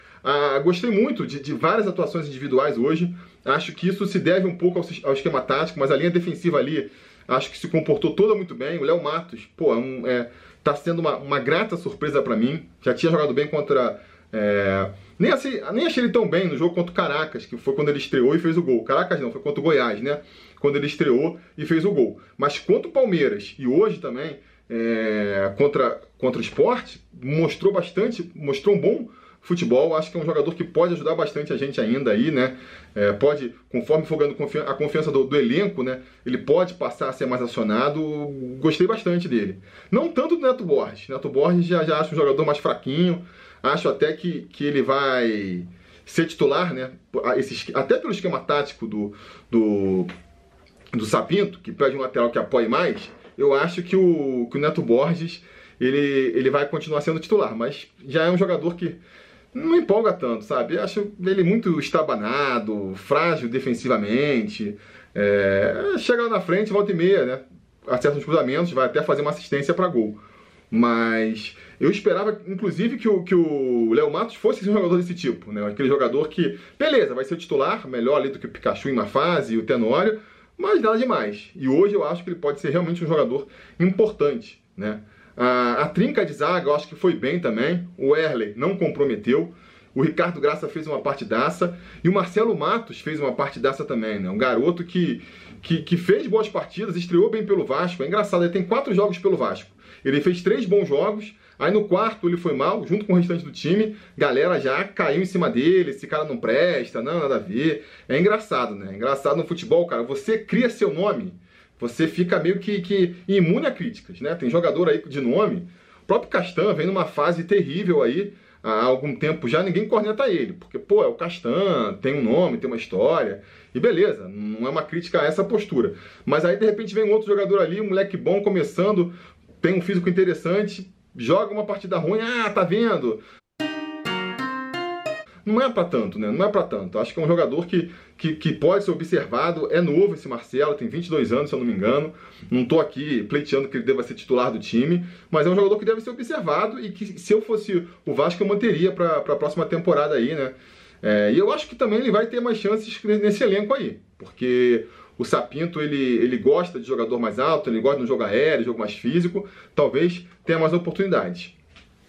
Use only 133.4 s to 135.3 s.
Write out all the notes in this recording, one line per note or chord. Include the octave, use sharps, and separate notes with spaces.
D#4 G4
F#3 A#3
C4
F4
D#5